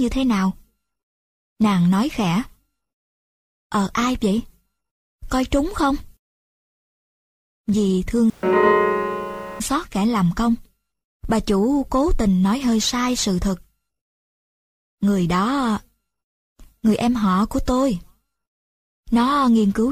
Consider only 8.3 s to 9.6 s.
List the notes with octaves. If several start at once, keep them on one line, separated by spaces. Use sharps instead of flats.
F#3
G#3
G#3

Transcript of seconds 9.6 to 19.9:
xót kẻ làm công, bà chủ cố tình nói hơi sai sự thật. Người đó người em họ của tôi. Nó nghiên cứu